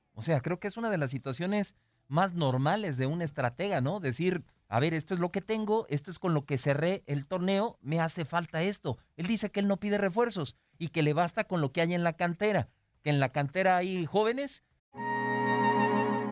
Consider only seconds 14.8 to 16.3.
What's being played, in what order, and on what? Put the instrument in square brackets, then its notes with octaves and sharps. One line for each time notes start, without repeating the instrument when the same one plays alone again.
[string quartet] B2 G#3 C#4 A#5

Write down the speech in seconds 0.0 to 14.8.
O sea, creo que es una de las situaciones más normales de un estratega, ¿no? Decir, a ver, esto es lo que tengo, esto es con lo que cerré el torneo, me hace falta esto. Él dice que él no pide refuerzos y que le basta con lo que hay en la cantera, que en la cantera hay jóvenes